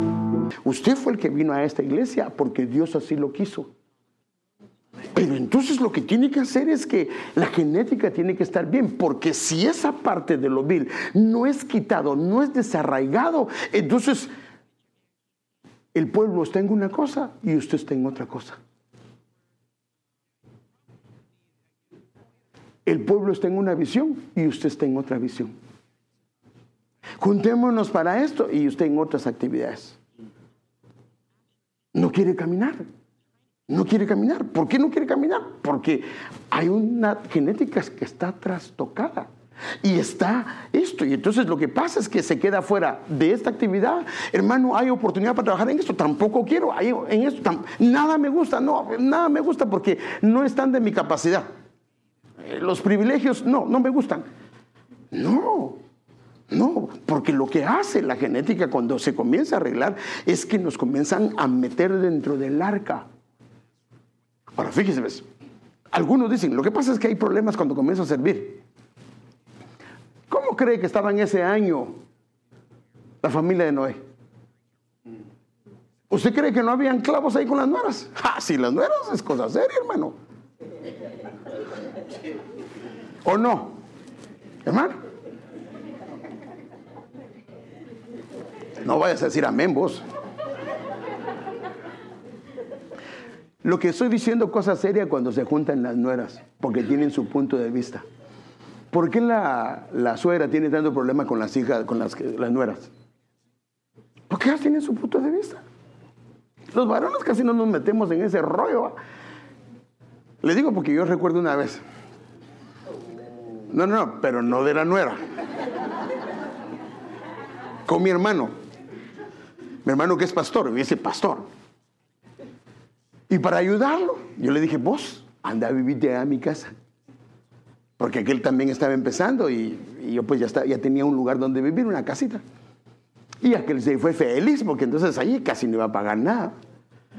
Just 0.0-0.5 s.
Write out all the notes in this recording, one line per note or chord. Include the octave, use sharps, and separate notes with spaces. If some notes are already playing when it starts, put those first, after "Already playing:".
Already playing: A2 E3 A3
E3 B3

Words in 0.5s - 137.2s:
Usted fue el que vino a esta iglesia porque Dios así lo quiso. Pero entonces lo que tiene que hacer es que la genética tiene que estar bien, porque si esa parte de lo vil no es quitado, no es desarraigado, entonces el pueblo está en una cosa y usted está en otra cosa. El pueblo está en una visión y usted está en otra visión. Juntémonos para esto y usted en otras actividades. No quiere caminar. No quiere caminar. ¿Por qué no quiere caminar? Porque hay una genética que está trastocada. Y está esto. Y entonces lo que pasa es que se queda fuera de esta actividad. Hermano, hay oportunidad para trabajar en esto. Tampoco quiero. en esto. nada me gusta. No, nada me gusta porque no están de mi capacidad. Eh, los privilegios, no, no me gustan. No, no, porque lo que hace la genética cuando se comienza a arreglar es que nos comienzan a meter dentro del arca. Ahora, fíjese, ¿ves? algunos dicen, lo que pasa es que hay problemas cuando comienza a servir. ¿Cómo cree que estaba en ese año la familia de Noé? ¿Usted cree que no habían clavos ahí con las nueras? Ah, sí, las nueras es cosa seria, hermano. ¿O no? Hermano. No vayas a decir amén vos. Lo que estoy diciendo cosa seria cuando se juntan las nueras, porque tienen su punto de vista. ¿Por qué la, suegra tiene tanto problema con las hijas, con las, las nueras? Porque ellas tienen su punto de vista. Los varones casi no nos metemos en ese rollo. Le digo porque yo recuerdo una vez. No, no, pero no de la nuera. Con mi hermano. Mi hermano que es pastor, y ese pastor. Y para ayudarlo, yo le dije, vos, anda a vivir a mi casa. Porque aquel también estaba empezando y, yo pues ya, ya tenía un lugar donde vivir, una casita. Y aquel se fue feliz porque entonces allí casi no iba a pagar nada.